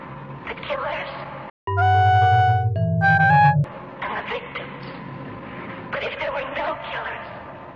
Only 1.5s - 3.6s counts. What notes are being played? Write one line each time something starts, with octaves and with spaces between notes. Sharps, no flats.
G2
F5
F#5
A2
A#2
E3
D#3 G5
C#3 G5
D3 G#5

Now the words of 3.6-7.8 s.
and the victims. But if there were no killers,